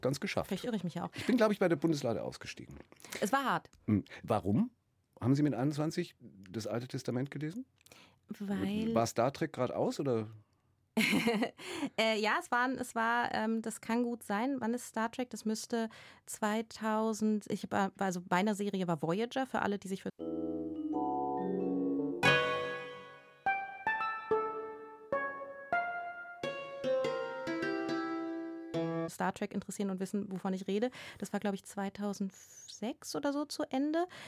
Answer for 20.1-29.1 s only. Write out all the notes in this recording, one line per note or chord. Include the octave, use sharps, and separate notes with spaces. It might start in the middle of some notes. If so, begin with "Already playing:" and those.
E2 D#4 E4
D4 D#4
C#2 F#5 A5 B5
F#3 G4
C#4 F4 A#4
D3
B4 C#5 D#5
G5
A5
E6
A4
C#5
F5
C#5
C4
A#4
E4
G4
E4
E3